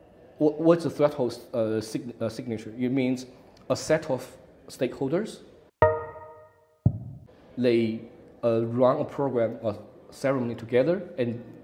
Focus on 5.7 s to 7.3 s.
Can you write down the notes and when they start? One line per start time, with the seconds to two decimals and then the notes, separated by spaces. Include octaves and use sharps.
5.82 A#4 D#5 A#5